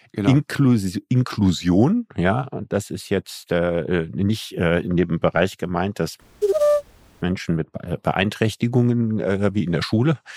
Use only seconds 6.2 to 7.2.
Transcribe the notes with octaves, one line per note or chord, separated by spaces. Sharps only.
G#4
G4
D#5
D5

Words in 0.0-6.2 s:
Genau. Inklus Inklusion, ja, und das ist jetzt äh, nicht äh, in dem Bereich gemeint, dass